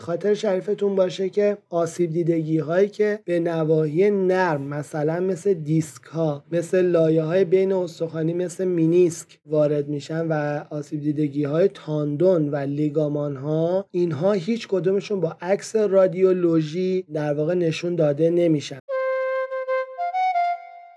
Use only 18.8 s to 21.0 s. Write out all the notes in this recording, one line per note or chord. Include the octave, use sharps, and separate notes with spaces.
C#5
C5
C5
C5
F5
F#5
F5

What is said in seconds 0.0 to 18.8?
خاطر شریفتون باشه که آسیب دیدگی هایی که به نواحی نرم مثلا مثل دیسک ها مثل لایه های بین استخوانی مثل مینیسک وارد میشن و آسیب دیدگی های تاندون و لیگامان ها اینها هیچ کدومشون با عکس رادیولوژی در واقع نشون داده نمیشن.